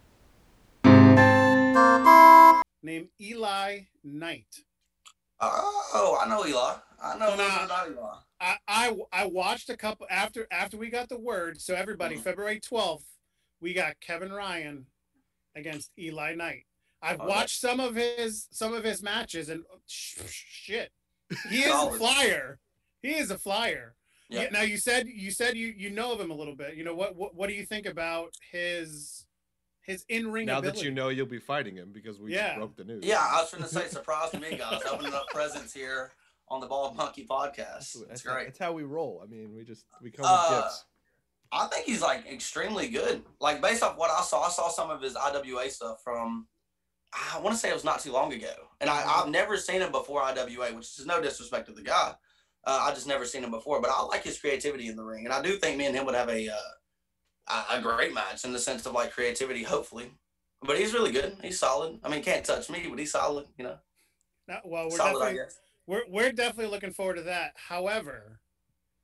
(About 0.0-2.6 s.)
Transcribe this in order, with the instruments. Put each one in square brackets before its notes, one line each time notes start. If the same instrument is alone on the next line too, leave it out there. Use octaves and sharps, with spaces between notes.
[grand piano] G#2 C3
[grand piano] C4 [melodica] A5
[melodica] A#3 C5
E4 C6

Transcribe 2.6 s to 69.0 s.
named Eli Knight. oh, I know Eli. I know now- Eli. I, I I watched a couple after after we got the word. So everybody, Mhm. February twelfth, we got Kevin Ryan against Eli Knight. I've Okay. watched some of his some of his matches, and sh- shit, he is a flyer. He is a flyer. Yeah, Now you said you said you you know of him a little bit. You know what what what do you think about his his in ring Now ability? that you know you'll be fighting him because we Yeah. just broke the news. Yeah, I was gonna say surprise to me, guys. Opening up presents here on the Bald Monkey podcast. That's, that's, great. that's how we roll. I mean, we just we come Uh, with gifts. I think he's like extremely good. Like based off what I saw, I saw some of his IWA stuff from. I want to say it was not too long ago, and I, I've never seen him before IWA, which is no disrespect to the guy. Uh, I just never seen him before, but I like his creativity in the ring, and I do think me and him would have a uh, a- a great match in the sense of like creativity, hopefully. But he's really good. He's solid. I mean, can't touch me, but he's solid. You know, No, well, we're solid. I definitely guess. we're we're definitely looking forward to that. However,